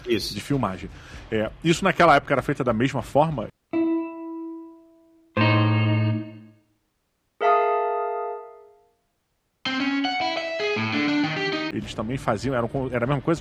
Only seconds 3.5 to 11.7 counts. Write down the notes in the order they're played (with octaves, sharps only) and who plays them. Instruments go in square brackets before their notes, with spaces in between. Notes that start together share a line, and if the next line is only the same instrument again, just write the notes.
[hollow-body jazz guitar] E4
[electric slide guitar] A2 D#4 [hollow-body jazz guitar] C5
[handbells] G#4 A#4 E5 F5 A5 D#6
[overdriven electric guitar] C4
C#4
F#5
E4
E5
G#4
A2
D3
D4
D#3
G4
D#4